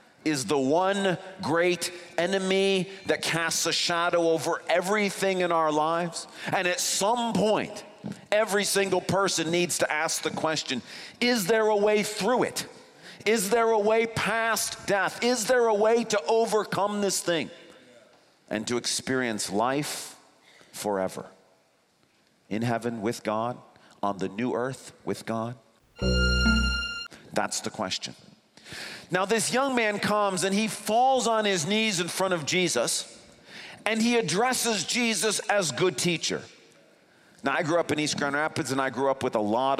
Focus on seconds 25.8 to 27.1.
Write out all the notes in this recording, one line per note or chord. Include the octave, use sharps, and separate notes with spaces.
B1 F6
A3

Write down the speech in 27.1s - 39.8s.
That's the question. Now, this young man comes and he falls on his knees in front of Jesus and he addresses Jesus as good teacher. Now, I grew up in East Grand Rapids and I grew up with a lot